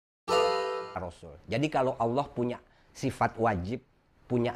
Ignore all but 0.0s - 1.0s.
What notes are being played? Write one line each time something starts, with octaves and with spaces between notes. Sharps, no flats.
G4 A4 B4 D#5 F5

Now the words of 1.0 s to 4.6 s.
rasul. Jadi kalau Allah punya sifat wajib, punya